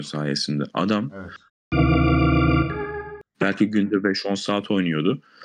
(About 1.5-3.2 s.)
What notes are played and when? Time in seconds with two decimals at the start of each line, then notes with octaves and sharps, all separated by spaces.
1.72 D2 C3 D#3 E3 F5 D6
2.70 G#4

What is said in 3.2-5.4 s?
belki günde 5-10 saat oynuyordu.